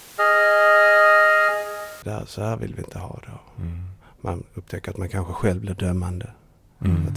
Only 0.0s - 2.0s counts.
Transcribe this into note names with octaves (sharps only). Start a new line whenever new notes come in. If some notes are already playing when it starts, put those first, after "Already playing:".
G#4 D#5 F6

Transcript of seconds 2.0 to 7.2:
där, så här vill vi inte ha det. Mm. Man upptäcker att man kanske själv blir dömande. Mm. Jag